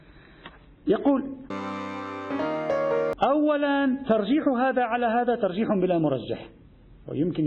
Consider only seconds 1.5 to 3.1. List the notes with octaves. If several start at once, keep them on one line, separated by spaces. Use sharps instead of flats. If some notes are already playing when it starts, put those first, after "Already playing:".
Already playing: G2 G3 C4
C#4
D#3 A#3 D#4 F4
C#5
A#4